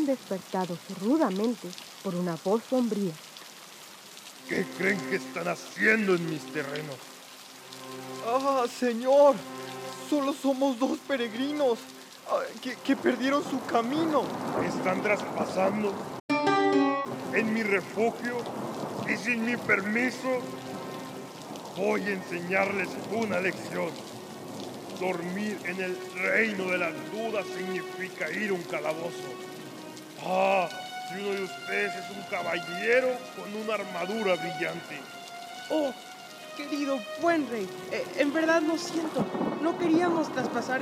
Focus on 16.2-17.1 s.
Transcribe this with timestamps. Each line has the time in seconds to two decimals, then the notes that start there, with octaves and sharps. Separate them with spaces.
16.30 D4
16.47 G4
16.72 C#4